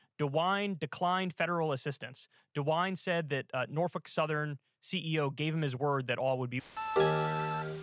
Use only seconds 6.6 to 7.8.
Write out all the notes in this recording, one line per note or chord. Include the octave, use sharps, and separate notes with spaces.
A5 E6
D#2 G4 G#5 F6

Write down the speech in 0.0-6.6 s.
DeWine declined federal assistance. DeWine said that uh, Norfolk Southern CEO gave him his word that all would be